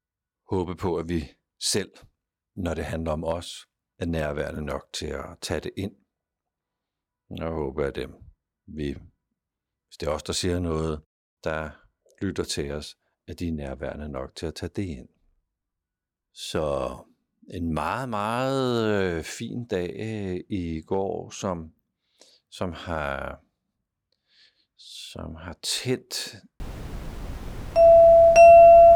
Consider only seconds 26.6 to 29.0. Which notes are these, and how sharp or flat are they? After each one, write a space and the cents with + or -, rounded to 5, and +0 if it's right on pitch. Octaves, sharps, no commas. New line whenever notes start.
E5 +25
E5 +45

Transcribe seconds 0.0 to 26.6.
håbe på, at vi selv, når det handler om os, er nærværende nok til at tage det ind jeg håber, at dem, vi, hvis det er os, der siger noget, der lytter til os, at de er nærværende nok til at tage det ind. Så en meget, meget øh, fin dag øh, i går, som, som har som har tændt